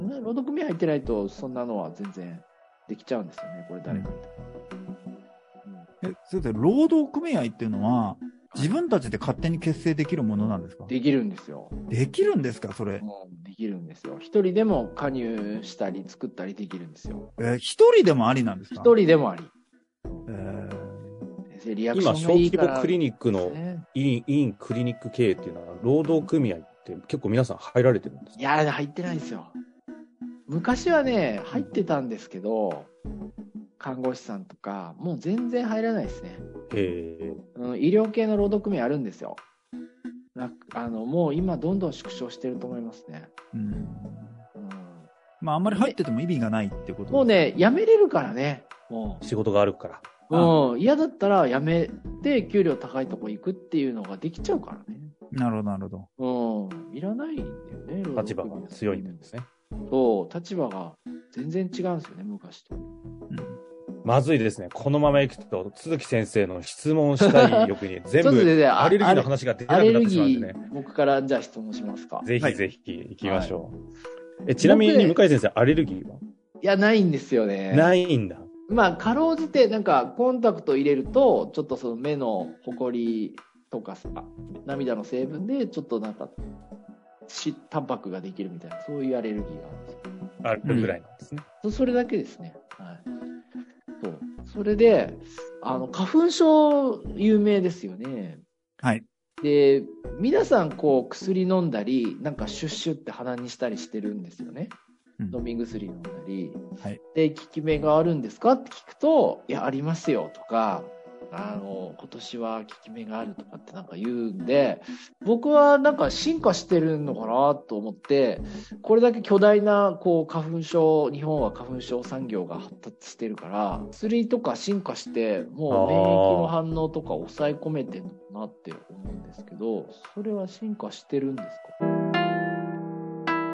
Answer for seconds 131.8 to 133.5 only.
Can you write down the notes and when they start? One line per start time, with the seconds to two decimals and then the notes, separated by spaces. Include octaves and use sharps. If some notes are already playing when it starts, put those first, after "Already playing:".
Already playing: E3 G3 A#3 E4
132.14 F4
133.27 E4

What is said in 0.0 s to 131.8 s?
労働組合入ってないと、そんなのは全然できちゃうんですよね、これ誰書いた。え、それで労働組合っていうのは、自分たちで勝手に結成できるものなんですか？できるんですよ。できるんですかそれ？うんできるんですよ。一人でも加入したり作ったりできるんですよ。えー一人でもありなんですか？一人でもあり。えー先生リアクシ今、ョン小がいいから。規模クリニックのね委員、委員クリニック経営っていうのは、労働組合って結構皆さん入られてるんですいや、入ってないですよ。昔はね、入ってたんですけど、看護師さんとか、もう全然入らないですね。へえ。うん、医療系の労働組合あるんですよ。なあの、もう今どんどん縮小してると思いますね。うん。うん、まあ、あんまり入ってても意味がないってこともうね、辞めれるからね。も仕事があるから。う。うん、嫌だったら辞めて給料高いとこ行くっていうのができちゃうからね。なるほど、なるほど。うん、いらないんだよね、立場が強いんですね。そう、立場が全然違うんですよね、昔と。うん。まずいですね。このまま行くと、鈴木先生の質問したい欲に 全部、あアレルギーの話が出なくなってしまうんでね。ー、僕からじゃあ質問しますか。はいぜひぜひ行きましょう。え、ちなみに向井先生、アレルギーは？いや、ないんですよね。ないんだ。まあ、かろうじて、なんか、コンタクト入れると、ちょっとその目のほこりとかさ、涙の成分で、ちょっとなんか、し、タンパクができるみたいな、そういうアレルギーがあるんですよ。あるぐらいなんですね。そそれだけですね。はい。そう。それで、あの、花粉症有名ですよね。はい。で、皆さんこう薬飲んだり、なんかシュッシュって鼻にしたりしてるんですよね。うん飲み薬飲んだり。はいで、効き目があるんですか？って聞くと、いや、ありますよとか、あの、今年は効き目があるとかってなんか言うんで、僕はなんか進化してるのかなと思って、これだけ巨大な、こう、花粉症、日本は花粉症産業が発達してるから、薬とか進化して、もう免疫の反応とか抑え込めてるのかなって思うんですけど、それは進化してるんです